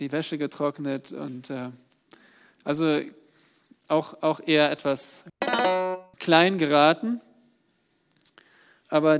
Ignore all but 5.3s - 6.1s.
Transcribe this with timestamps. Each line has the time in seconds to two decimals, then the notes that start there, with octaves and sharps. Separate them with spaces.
5.42 C#4
5.47 B3
5.53 A#3
5.59 B3
5.64 F#3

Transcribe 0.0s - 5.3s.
die Wäsche getrocknet und äh, also auch, auch eher etwas